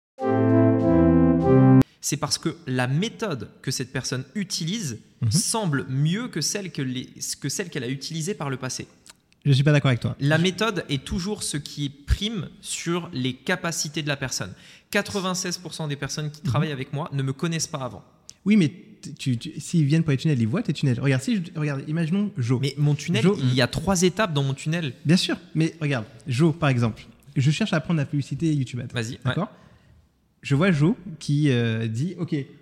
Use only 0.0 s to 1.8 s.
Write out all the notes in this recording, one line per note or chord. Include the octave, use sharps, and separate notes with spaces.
A2 A3 C4 G4
E4
E2 E3 C4 E4
C3 G3 C4 G4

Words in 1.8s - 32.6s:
c'est parce que la méthode que cette personne utilise Mhm. semble mieux que celle que les- que celle qu'elle a utilisée par le passé. Je suis pas d'accord avec toi. La méthode est toujours ce qui prime sur les capacités de la personne. 96% des personnes qui travaillent avec moi ne me connaissent pas avant. Oui, mais tu, tu- s'ils viennent pour les tunnels, ils voient tes tunnels. Regarde, si je- regarde, imaginons Joe. Mais mon tunnel, il y a trois étapes dans mon tunnel. Bien sûr, mais regarde, Joe, par exemple. Je cherche à apprendre la publicité YouTube Ads. Vas-y. ouais. D'accord? Je vois Joe qui euh, dit Ok,